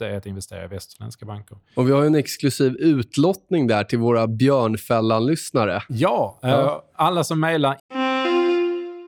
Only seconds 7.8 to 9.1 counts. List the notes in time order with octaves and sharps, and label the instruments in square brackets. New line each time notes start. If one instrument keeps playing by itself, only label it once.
[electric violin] C4
F4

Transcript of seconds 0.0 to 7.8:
är att investera i västerländska banker. Och vi har en exklusiv utlottning där till våra Björnfällan-lyssnare. Ja, ja. Uh, alla som mejlar